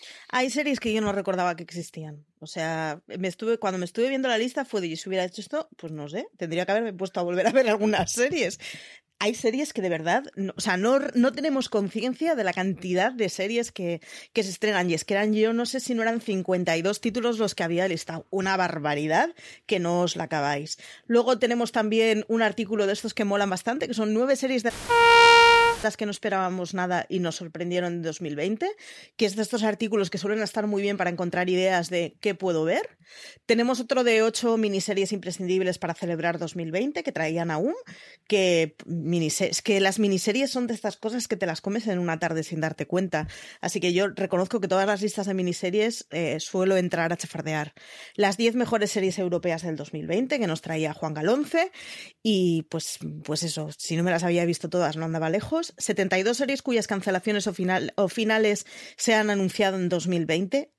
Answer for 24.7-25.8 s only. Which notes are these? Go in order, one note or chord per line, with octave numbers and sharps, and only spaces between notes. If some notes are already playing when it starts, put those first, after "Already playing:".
A#4